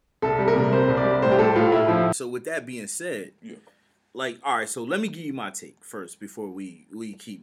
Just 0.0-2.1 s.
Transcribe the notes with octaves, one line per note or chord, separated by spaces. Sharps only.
C2 A4
G3
A#4
C3
G3 C5
C2
D5
G3
A2 C5
G4
A2 A4
A2 F4
A2 E4
F3 E4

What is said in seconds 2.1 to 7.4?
So with that being said, Yeah. Like, all right, so let me give you my take first before we we keep